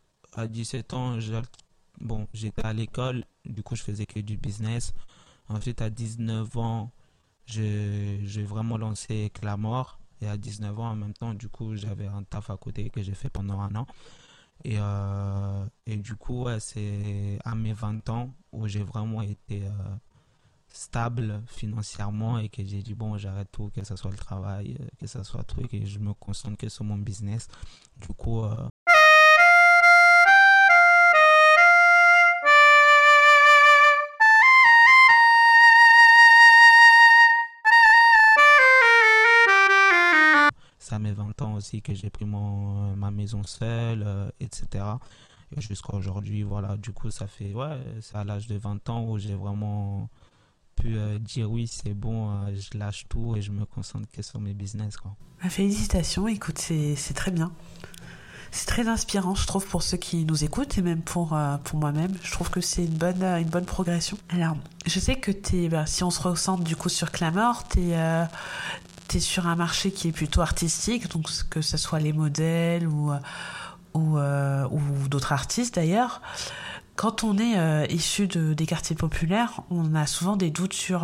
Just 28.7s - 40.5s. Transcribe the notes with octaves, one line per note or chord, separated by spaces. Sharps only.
F5
D#5
F5
F5
G5
F5
D#5
F5
D5
A5
C6
A#5
C6
A#5
A5
A#5
A5
A#5
A5
D5
C5
A#4
A4
A#4
G4
G4
F4
D#4
D4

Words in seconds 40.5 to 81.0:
c'est à mes 20 ans aussi que j'ai pris mon, ma maison seule, etc. Jusqu'à aujourd'hui, voilà, du coup, ça fait, ouais, c'est à l'âge de 20 ans où j'ai vraiment pu euh, dire oui, c'est bon, euh, je lâche tout et je me concentre que sur mes business. Quoi. Bah, félicitations, écoute, c'est très bien. C'est très inspirant, je trouve, pour ceux qui nous écoutent et même pour, euh, pour moi-même. Je trouve que c'est une bonne, une bonne progression. Alors, je sais que es, bah, si on se recentre du coup sur Clamor, tu es, es, sur un marché qui est plutôt artistique, donc que ce soit les modèles ou, ou, ou d'autres artistes d'ailleurs. Quand on est euh, issu de, des quartiers populaires, on a souvent des doutes sur